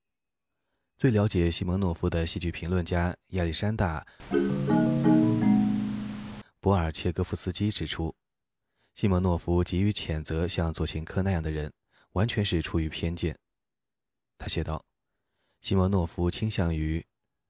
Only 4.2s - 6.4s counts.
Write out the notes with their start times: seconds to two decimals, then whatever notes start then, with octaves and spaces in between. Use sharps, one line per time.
4.31 G3 C#4 F4 G#4
4.50 C#3
4.68 F3 A#3 D#4 G#4
4.86 C#3
5.04 F3 A#3 D#4 G#4
5.22 A#2
5.41 G#3 C4